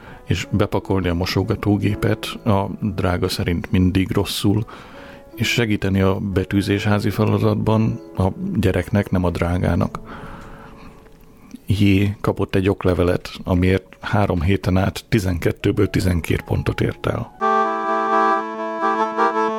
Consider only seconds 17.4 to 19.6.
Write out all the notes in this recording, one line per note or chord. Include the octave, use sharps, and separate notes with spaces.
A3 G4
E4
A3
E4
A3
E4
A3 G4
A4
E4
G4 A#4
A3
A4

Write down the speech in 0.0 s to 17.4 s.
és bepakolni a mosogatógépet, a drága szerint mindig rosszul, és segíteni a betűzésházi feladatban a gyereknek, nem a drágának. Jé kapott egy oklevelet, amiért három héten át 12-ből 12 pontot ért el.